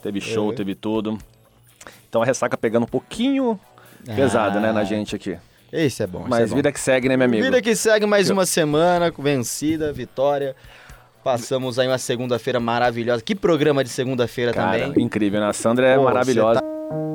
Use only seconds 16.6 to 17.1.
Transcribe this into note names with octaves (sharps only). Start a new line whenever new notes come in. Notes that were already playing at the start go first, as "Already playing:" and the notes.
Already playing: D#4
D#3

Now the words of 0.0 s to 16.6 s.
Teve show, É. teve tudo. Então a ressaca pegando um pouquinho pesado, né, na gente aqui. Esse é bom. Mas é bom. vida que segue, né, meu amigo? Vida que segue mais uma semana, vencida, vitória. Passamos aí uma segunda-feira maravilhosa. Que programa de segunda-feira também. incrível, né? A Sandra é Pô, maravilhosa.